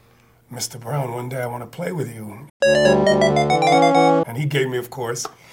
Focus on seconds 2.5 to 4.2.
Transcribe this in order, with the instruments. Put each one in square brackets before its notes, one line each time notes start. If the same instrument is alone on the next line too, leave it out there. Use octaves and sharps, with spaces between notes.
[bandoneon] D2 [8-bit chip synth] C#5
[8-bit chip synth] D5
[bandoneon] G3 [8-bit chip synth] C#5
[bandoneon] D2 [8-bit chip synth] D#5
[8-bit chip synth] E5
[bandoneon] D3
[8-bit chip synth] F5
[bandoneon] E3 [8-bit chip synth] F#5
[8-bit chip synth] G5
F5
[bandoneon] C#4 [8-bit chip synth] F#5
[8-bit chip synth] F5
[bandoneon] E3 [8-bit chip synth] F#5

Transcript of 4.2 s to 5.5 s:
And he gave me, of course,